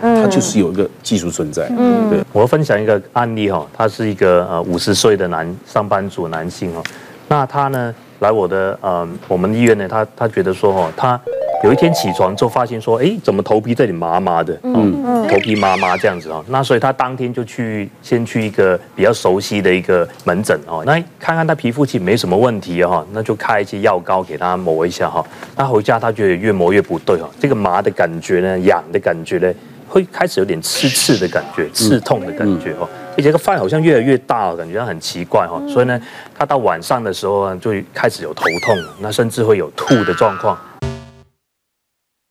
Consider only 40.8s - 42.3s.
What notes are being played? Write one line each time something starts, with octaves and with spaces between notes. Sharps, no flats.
D#2 C3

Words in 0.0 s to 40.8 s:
它就是有一个技术存在。嗯，对。我分享一个案例哈，他是一个呃五十岁的男上班族男性哦，那他呢来我的呃我们医院呢，他他觉得说哦，他有一天起床之后发现说，哎，怎么头皮这里麻麻的，嗯，头皮麻麻这样子哦，那所以他当天就去先去一个比较熟悉的一个门诊哦，那看看他皮肤其实没什么问题哈，那就开一些药膏给他抹一下哈，他回家他觉得越抹越不对哈，这个麻的感觉呢，痒的感觉呢，会开始有点刺刺的感觉，刺痛的感觉哦。而且这个饭好像越来越大，感觉很奇怪哈。所以呢，他到晚上的时候呢，就开始有头痛，那甚至会有吐的状况。